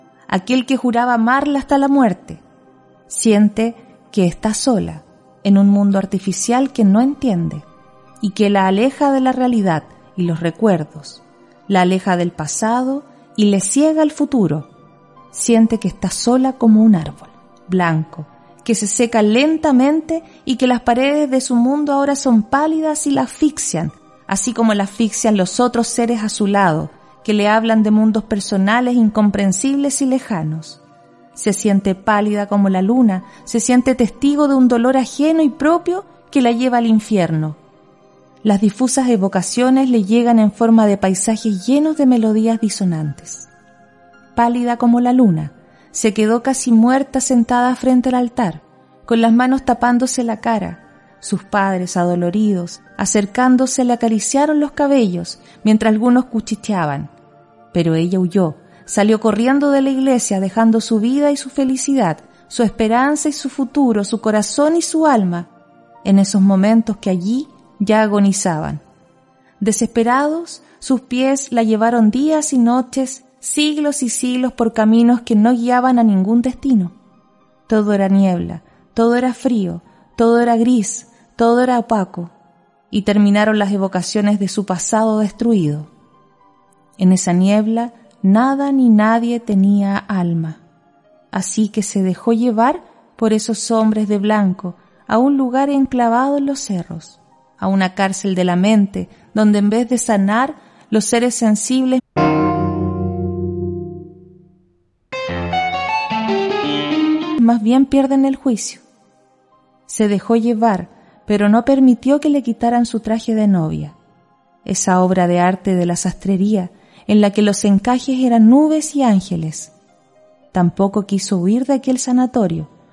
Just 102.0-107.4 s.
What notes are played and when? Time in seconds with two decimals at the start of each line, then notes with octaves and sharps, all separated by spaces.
102.16 F#2 D#3 F#3 F4
105.13 C5
105.29 F2
105.53 F#5
105.74 C#5
105.89 A5
106.11 A3
106.28 G4
106.51 G#4
106.64 D3
106.92 D#4
107.23 F4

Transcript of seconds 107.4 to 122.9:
más bien pierden el juicio. Se dejó llevar, pero no permitió que le quitaran su traje de novia, esa obra de arte de la sastrería en la que los encajes eran nubes y ángeles. Tampoco quiso huir de aquel sanatorio,